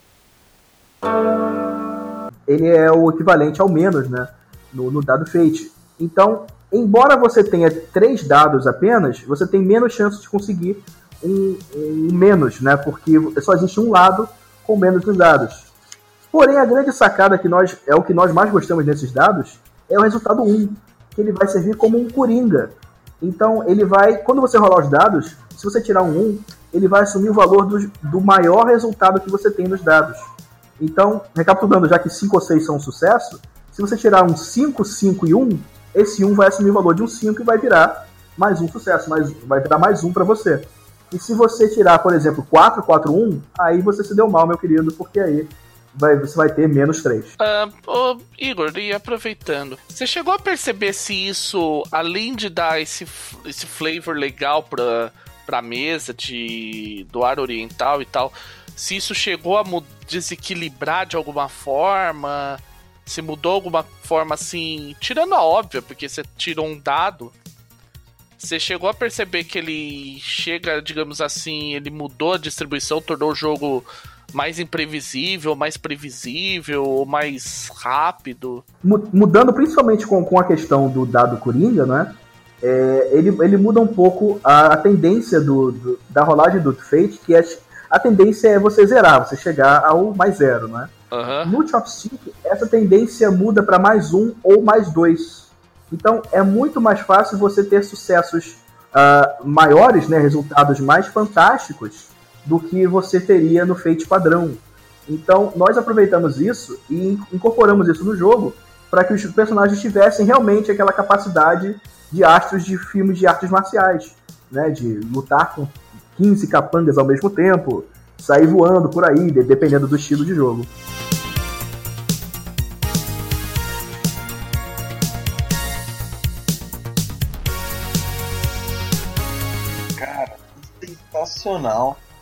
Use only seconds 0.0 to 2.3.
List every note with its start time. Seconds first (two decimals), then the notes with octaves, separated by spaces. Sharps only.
1.03 G2 A3